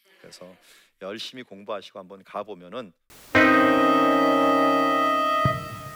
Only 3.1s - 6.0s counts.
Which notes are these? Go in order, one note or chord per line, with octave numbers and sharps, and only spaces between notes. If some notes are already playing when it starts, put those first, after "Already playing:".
D#3 C4 C#4 D#4 B4 D#5 E5